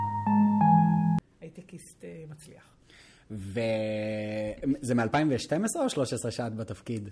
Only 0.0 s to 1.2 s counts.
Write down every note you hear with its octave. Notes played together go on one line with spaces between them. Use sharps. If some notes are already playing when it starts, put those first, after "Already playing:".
Already playing: G#2 A#5
G#3 A5
E3 G#5